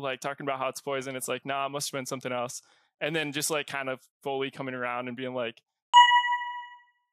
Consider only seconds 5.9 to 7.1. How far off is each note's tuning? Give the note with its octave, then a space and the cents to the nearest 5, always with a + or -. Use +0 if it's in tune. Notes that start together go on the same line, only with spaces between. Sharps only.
B5 -30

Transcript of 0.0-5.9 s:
like talking about how it's poison. It's like, nah, it must have been something else. And then just like kind of fully coming around and being like,